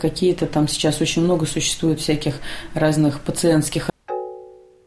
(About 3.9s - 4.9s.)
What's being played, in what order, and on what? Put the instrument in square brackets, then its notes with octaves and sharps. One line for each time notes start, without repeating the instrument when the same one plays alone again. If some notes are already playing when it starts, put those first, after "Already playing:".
[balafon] F#4 A4 B4 C#5 G5 G#5